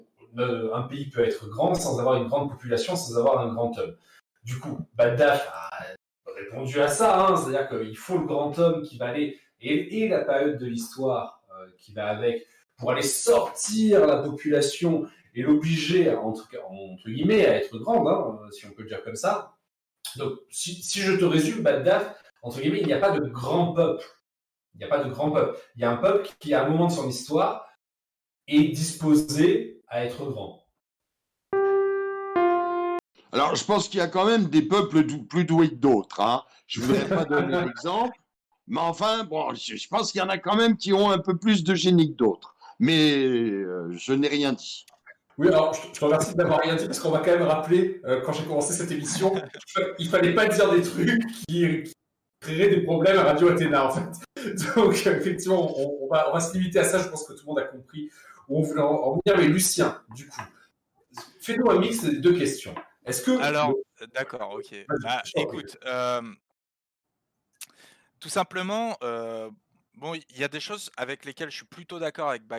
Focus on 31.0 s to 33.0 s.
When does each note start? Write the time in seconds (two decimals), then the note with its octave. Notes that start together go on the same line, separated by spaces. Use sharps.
31.53 G4
32.36 F4